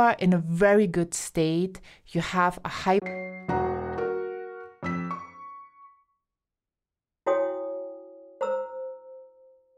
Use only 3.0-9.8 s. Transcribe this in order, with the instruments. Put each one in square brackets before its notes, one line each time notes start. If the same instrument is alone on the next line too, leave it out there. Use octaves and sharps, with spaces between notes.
[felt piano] F#3 C7
E1 F#4 F#5 A#5
F#4 A#4
F2 E6 B6
C#6
[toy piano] E4 F#4 C#5 G5 G#5 D#6
C5 A#5 E6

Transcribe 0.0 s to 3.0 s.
are in a very good state, you have a high